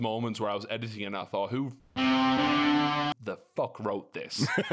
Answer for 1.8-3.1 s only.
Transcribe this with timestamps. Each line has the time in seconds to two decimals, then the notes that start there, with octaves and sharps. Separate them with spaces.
1.97 C3
2.38 D3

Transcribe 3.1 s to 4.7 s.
the fuck wrote this?"